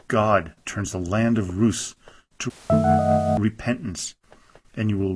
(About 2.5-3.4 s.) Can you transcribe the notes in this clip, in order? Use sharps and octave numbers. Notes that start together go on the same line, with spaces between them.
F#2 D#3 A3 E5
F#5
D#5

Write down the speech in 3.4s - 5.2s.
repentance and you will